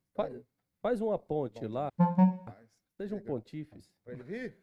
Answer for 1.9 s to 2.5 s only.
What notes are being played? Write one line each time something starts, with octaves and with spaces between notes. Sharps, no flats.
F3
F#3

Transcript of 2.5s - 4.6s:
demais. Seja um Legal. pontífice Pra ele vir?